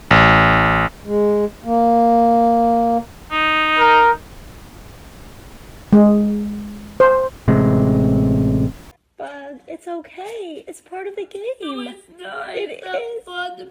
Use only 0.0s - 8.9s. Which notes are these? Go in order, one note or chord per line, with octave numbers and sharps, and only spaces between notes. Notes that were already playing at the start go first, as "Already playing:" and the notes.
A1
G#3
A#3
D#4
A#4
G#3
C5
A1 C3 G#3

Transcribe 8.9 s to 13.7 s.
But it's okay. It's part of the game. No, it's not. It it's not is.